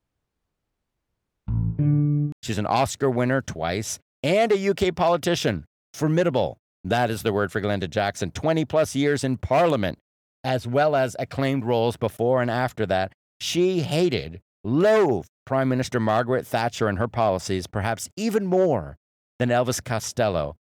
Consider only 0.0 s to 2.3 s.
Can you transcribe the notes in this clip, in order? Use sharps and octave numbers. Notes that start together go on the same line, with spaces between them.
A1
D3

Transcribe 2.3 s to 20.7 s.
She's an Oscar winner twice and a UK politician. Formidable. That is the word for Glenda Jackson. 20 plus years in Parliament, as well as acclaimed roles before and after that. She hated, loathed Prime Minister Margaret Thatcher and her policies, perhaps even more than Elvis Costello.